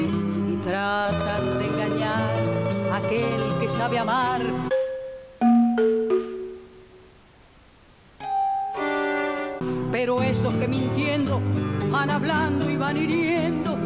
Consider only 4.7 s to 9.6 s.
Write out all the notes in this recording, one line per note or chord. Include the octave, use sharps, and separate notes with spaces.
C5
A#3
A4
F#4
G#4 G5
C#3 F#3 D4 D#4 G4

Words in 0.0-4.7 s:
y tratan de engañar a aquel que sabe amar,